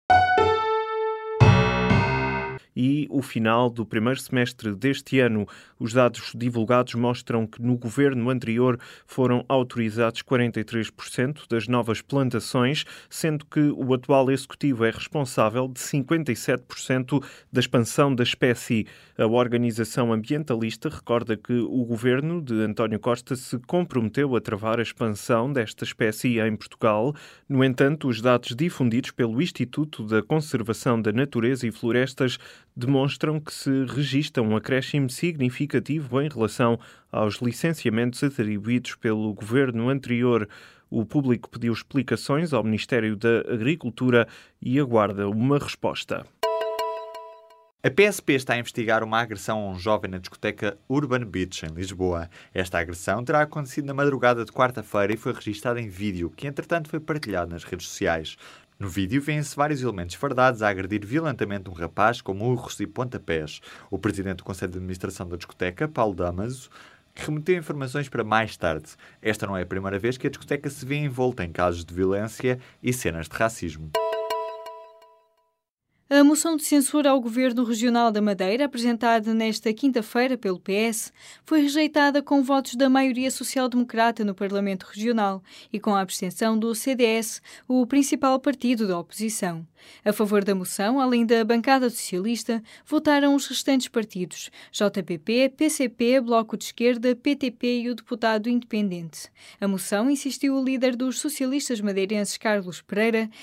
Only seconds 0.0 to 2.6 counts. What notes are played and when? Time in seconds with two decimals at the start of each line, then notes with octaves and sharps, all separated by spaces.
0.10 F#5
0.38 A4
1.40 B1
1.90 C2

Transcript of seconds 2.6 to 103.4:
e o final do primeiro semestre deste ano. Os dados divulgados mostram que no governo anterior foram autorizados 43% das novas plantações, sendo que o atual executivo é responsável de 57% da expansão da espécie. A organização ambientalista recorda que o governo de António Costa se comprometeu a travar as expansão desta espécie em Portugal. No entanto, os dados difundidos pelo Instituto da Conservação da Natureza e Florestas demonstram que se registra um acréscimo significativo em relação aos licenciamentos atribuídos pelo governo anterior. O público pediu explicações ao Ministério da Agricultura e aguarda uma resposta. A PSP está a investigar uma agressão a um jovem na discoteca Urban Beach, em Lisboa. Esta agressão terá acontecido na madrugada de quarta-feira e foi registada em vídeo, que entretanto foi partilhado nas redes sociais. No vídeo vêem-se vários elementos fardados a agredir violentamente um rapaz com murros e pontapés. O presidente do Conselho de Administração da discoteca, Paulo Damaso, remeteu informações para mais tarde. Esta não é a primeira vez que a discoteca se vê envolta em casos de violência e cenas de racismo. A moção de censura ao Governo Regional da Madeira, apresentada nesta quinta-feira pelo PS, foi rejeitada com votos da maioria social-democrata no Parlamento Regional e com a abstenção do CDS, o principal partido da oposição. A favor da moção, além da bancada socialista, votaram os restantes partidos: JPP, PCP, Bloco de Esquerda, PTP e o deputado independente. A moção, insistiu o líder dos socialistas madeirenses Carlos Pereira,